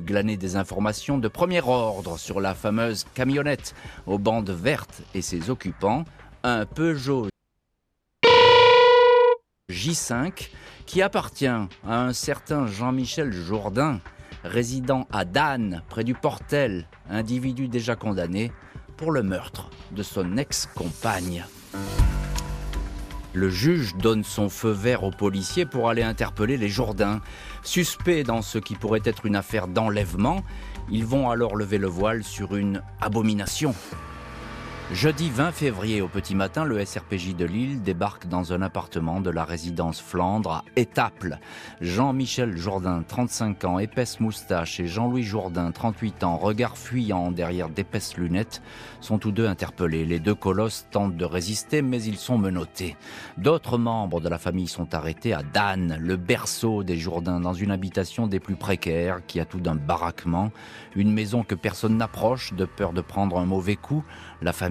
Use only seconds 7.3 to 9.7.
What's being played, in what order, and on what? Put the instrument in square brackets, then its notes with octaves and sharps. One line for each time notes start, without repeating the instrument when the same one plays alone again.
[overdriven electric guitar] A#4 B4